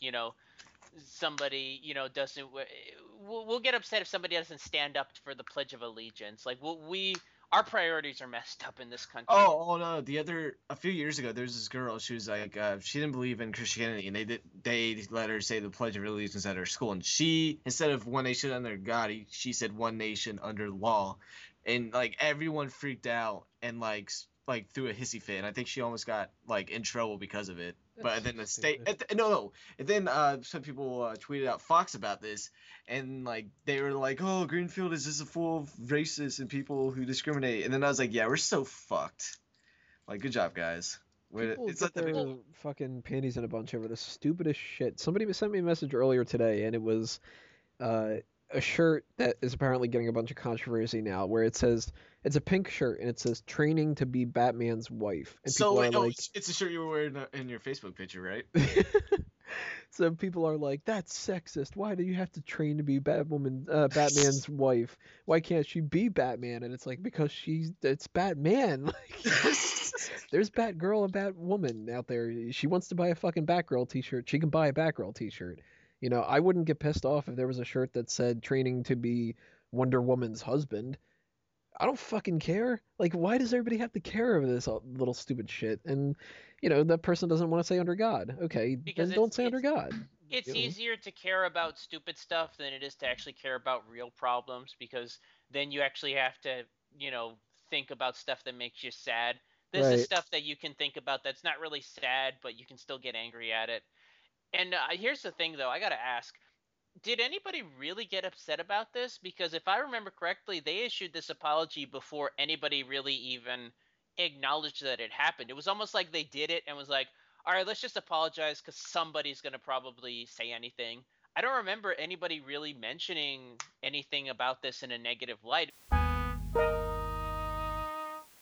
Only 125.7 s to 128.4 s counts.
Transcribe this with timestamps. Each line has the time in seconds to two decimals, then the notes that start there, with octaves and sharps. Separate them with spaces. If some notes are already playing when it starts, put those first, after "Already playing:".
125.92 G1 D#2 B3 G#5
126.55 D#4 A#4 D#5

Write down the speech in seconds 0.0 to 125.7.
you know somebody you know doesn't we'll, we'll get upset if somebody doesn't stand up for the Pledge of Allegiance. Like we'll, we our priorities are messed up in this country. Oh, oh no! The other a few years ago, there was this girl. She was like, uh, she didn't believe in Christianity, and they did. They let her say the Pledge of Allegiance at her school, and she instead of one nation under God, she said one nation under law, and like everyone freaked out and like like threw a hissy fit, and I think she almost got like in trouble because of it. but then the state, at the- no, no, and then uh, some people uh, tweeted out Fox about this, and like they were like, "Oh, Greenfield is just a full of racists and people who discriminate," and then I was like, "Yeah, we're so fucked." Like, good job, guys. We're, People it's get not that big. their fucking panties in a bunch over the stupidest shit. Somebody sent me a message earlier today, and it was uh, a shirt that is apparently getting a bunch of controversy now, where it says it's a pink shirt and it says "training to be Batman's wife," and So people wait, are oh, like, it's, a shirt you were wearing in your Facebook picture, right? so people are like, "That's sexist. Why do you have to train to be Batwoman, uh, Batman's wife? Why can't she be Batman?" And it's like because she's it's Batman. Like, there's Batgirl and Batwoman out there. She wants to buy a fucking Batgirl T-shirt. She can buy a Batgirl T-shirt. You know, I wouldn't get pissed off if there was a shirt that said "training to be Wonder Woman's husband." I don't fucking care. Like, why does everybody have to care of this little stupid shit? And you know, that person doesn't want to say under God. Okay, Because then don't say under God. it's you know? easier to care about stupid stuff than it is to actually care about real problems because then you actually have to, you know, think about stuff that makes you sad. This Right. is stuff that you can think about that's not really sad, but you can still get angry at it. And uh, here's the thing, though, I gotta ask: Did anybody really get upset about this? Because if I remember correctly, they issued this apology before anybody really even acknowledged that it happened. It was almost like they did it and was like, all right, let's just apologize because somebody's to probably say anything. I don't remember anybody really mentioning anything about this in a negative light.